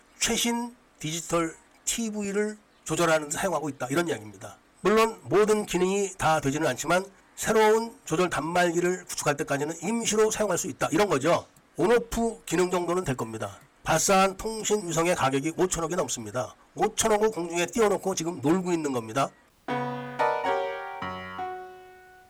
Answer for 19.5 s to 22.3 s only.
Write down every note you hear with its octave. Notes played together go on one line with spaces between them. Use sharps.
C#3 B3
A#4 B4 D5 D#5 F#5 A5
G4 A#4 C#5 F#5 A#5
F#2
F#4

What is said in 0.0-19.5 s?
최신 디지털 TV를 조절하는 데 사용하고 있다. 이런 이야기입니다. 물론 모든 기능이 다 되지는 않지만 새로운 조절 단말기를 구축할 때까지는 임시로 사용할 수 있다. 이런 거죠. 온오프 기능 정도는 될 겁니다. 발사한 통신 위성의 가격이 5천억이 넘습니다. 5천억을 공중에 띄워놓고 지금 놀고 있는 겁니다.